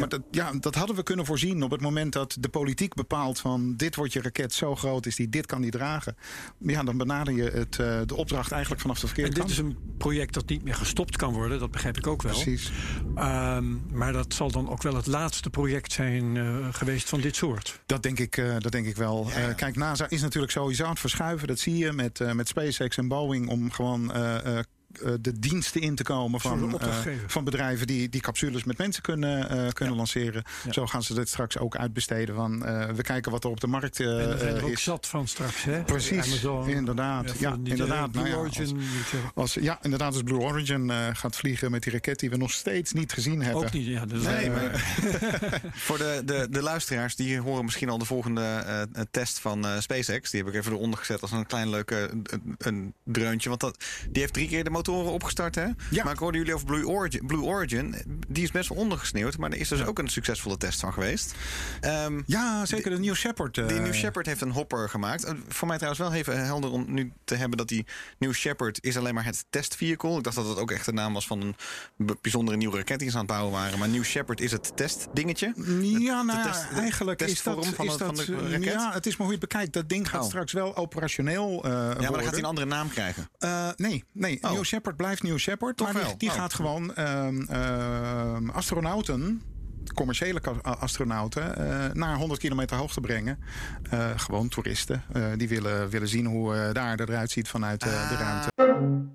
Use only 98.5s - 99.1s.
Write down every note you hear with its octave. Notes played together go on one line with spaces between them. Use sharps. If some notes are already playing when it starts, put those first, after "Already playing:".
C4
A#3
C#3